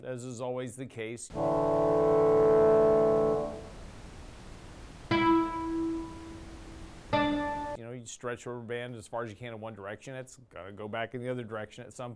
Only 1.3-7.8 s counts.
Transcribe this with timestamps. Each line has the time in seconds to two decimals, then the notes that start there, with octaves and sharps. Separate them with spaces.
1.35 A2 D3 E3 A3
5.11 E4
7.13 D4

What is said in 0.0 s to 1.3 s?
as is always the case,